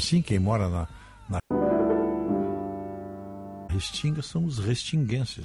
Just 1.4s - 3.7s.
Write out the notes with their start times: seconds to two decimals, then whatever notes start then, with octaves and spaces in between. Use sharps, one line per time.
1.50 D2 D3 G3 B3
1.61 D4
1.70 E4
1.79 A4
1.90 A4
2.28 G2 G3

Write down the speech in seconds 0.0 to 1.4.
assim, quem mora na, na